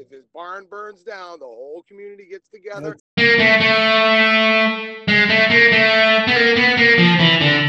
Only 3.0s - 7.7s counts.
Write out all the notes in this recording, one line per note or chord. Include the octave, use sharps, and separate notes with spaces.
A#3
A3
A3
G#3
A3
A#3
A3
B3
A#3
B3
A#3
F3
E3
D3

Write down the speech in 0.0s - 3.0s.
If his barn burns down, the whole community gets together.